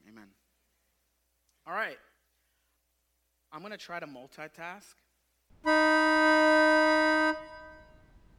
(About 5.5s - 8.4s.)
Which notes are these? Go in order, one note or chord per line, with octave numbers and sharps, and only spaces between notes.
D#4 B5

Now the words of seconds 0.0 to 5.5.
amen. All right. I'm going to try to multitask.